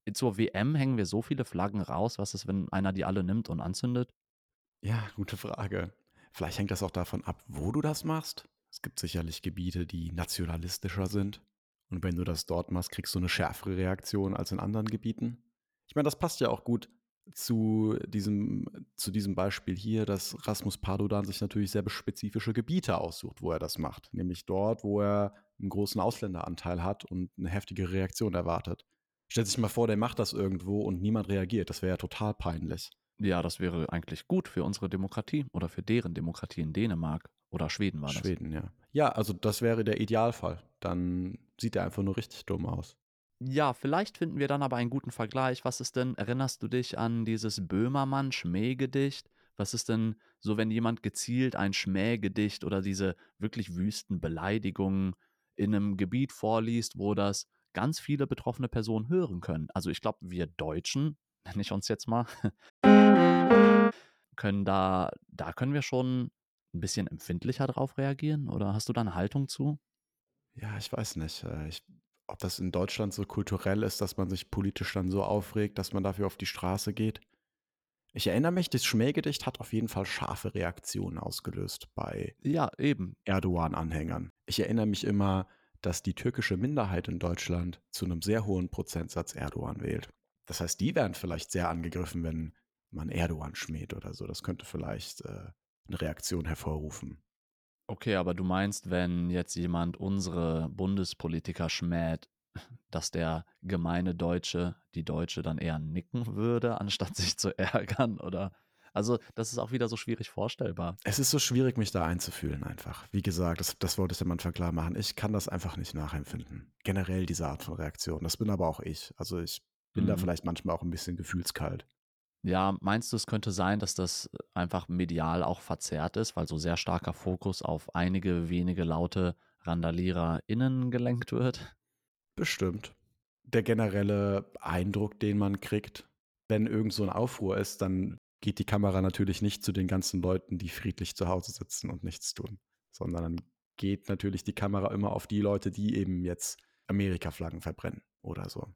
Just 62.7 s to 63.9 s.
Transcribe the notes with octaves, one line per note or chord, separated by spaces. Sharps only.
G#3 C4
F3
G#3 A#3